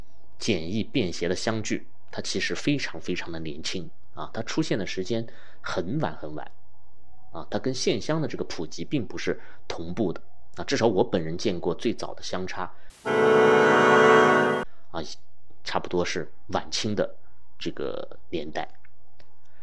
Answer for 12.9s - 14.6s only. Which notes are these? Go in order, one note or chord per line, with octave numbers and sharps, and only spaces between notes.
G#2 B2 D3 D#3 A3